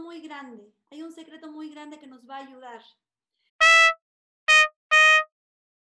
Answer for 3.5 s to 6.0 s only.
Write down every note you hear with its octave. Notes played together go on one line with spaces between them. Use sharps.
E5
D#5
D#5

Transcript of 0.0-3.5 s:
muy grande, hay un secreto muy grande que nos va a ayudar.